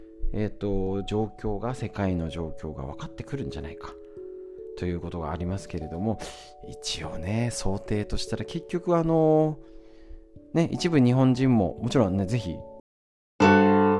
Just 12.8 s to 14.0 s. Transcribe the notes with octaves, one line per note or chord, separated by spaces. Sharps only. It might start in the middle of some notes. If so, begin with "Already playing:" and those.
G2 F#4 A4 C5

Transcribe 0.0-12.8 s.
えっ、ー、と、状況が、世界の状況が分かってくるんじゃないか。ということがありますけれども、一応ね、想定としたら結局あの、ね、一部日本人も、もちろんね、ぜひ